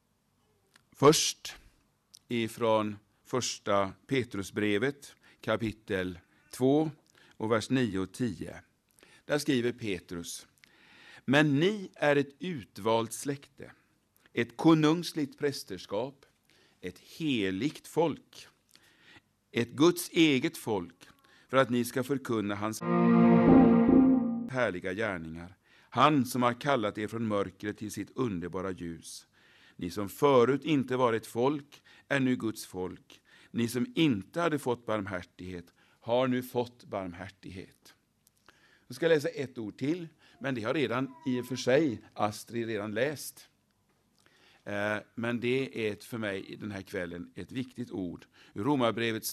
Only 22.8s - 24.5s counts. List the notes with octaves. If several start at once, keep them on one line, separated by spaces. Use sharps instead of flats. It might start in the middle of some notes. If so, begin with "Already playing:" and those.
Already playing: A#2 F3 A#3
C4
C4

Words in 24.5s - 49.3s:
härliga gärningar. Han som har kallat er från mörkret till sitt underbara ljus. Ni som förut inte var ett folk är nu Guds folk. Ni som inte hade fått barmhärtighet har nu fått barmhärtighet. Jag ska läsa ett ord till, men det har redan i och för sig Astrid redan läst. Eh, men det är för mig den här kvällen ett viktigt ord. Romarbrevets